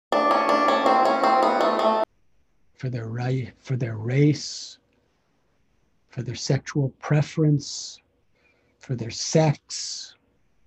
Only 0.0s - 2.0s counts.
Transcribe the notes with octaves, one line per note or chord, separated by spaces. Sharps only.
D4
C#4
D4
C#4
C4
C#4
C4
B3
A3
A3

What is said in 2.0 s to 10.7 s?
for their right, for their race, for their sexual preference, for their sex,